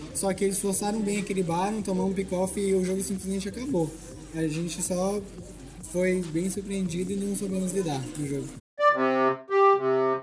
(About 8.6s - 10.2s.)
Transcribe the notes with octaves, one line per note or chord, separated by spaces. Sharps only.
D5
C3
G4
C3